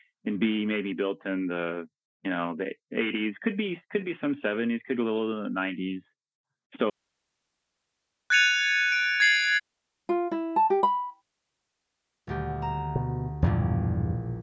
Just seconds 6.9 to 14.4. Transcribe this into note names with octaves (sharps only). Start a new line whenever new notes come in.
F#6 G#6 A6 C#7 D#7 F7
D7
G#6 A6 C7 F#7
F4
E4
A5
G4
B5
D#1 D2 G4
A#5 E7
B2
E1 A#1 E2 G2 A#2 G3